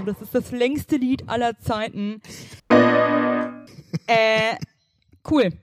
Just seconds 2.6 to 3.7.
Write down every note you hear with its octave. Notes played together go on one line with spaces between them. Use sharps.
A#2 B3 D4 D5 D#5